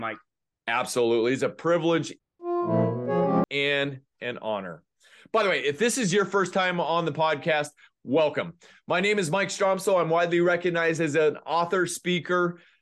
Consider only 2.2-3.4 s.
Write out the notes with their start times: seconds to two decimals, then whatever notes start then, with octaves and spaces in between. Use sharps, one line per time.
2.42 F4
2.64 A#2 F3 A3 E4
2.84 B2
3.07 F3 G#4 C#5
3.24 C3 F3 G#3 C#4 G4